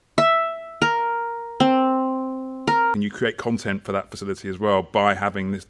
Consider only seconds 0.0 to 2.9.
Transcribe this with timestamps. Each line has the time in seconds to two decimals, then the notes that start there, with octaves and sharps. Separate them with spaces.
0.18 E5
0.82 A#4
1.60 C4
2.67 A#4